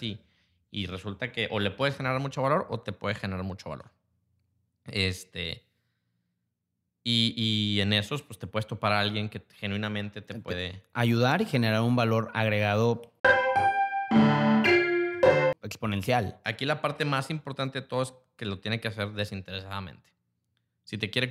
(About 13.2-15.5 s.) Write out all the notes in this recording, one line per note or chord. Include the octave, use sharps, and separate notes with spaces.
C5 G5 B5 G6
G5
A2 D3
F4 G#6 C7 D7 F7
D3 F#4 C5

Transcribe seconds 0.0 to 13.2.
y, y resulta que o le puedes generar mucho valor o te puede generar mucho valor. Este. Y, y, en esos, pues te puedes topar a alguien que genuinamente te puede. Ayudar y generar un valor agregado